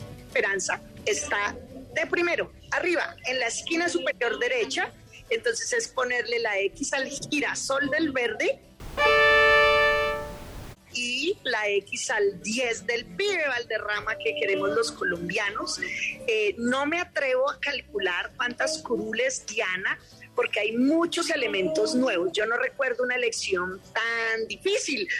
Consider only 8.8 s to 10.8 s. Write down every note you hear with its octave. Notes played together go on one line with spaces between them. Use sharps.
A4 D5